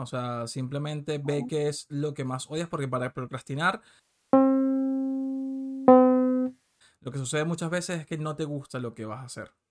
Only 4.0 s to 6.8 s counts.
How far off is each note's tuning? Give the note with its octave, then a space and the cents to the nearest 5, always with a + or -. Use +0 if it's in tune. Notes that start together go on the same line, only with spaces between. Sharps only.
C4 +35
C4 -45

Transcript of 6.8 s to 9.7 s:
lo que sucede muchas veces es que no te gusta lo que vas a hacer.